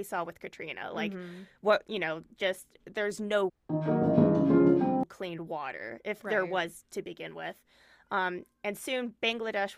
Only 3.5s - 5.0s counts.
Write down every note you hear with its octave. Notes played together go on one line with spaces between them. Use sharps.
D#3
F#3 A#3 D#4
A1
G2 E3 G#3
C#3
F3 G#3 C#4 F4
D3
G3 C4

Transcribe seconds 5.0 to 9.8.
clean water if there was to begin with. Um, and soon Bangladesh